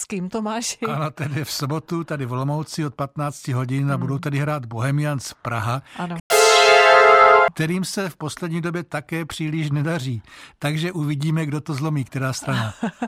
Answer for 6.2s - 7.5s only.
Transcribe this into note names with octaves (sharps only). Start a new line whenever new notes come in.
G#4 A4 C5 E5 F5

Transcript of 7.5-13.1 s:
kterým se v poslední době také příliš nedaří. Takže uvidíme, kdo to zlomí, která strana.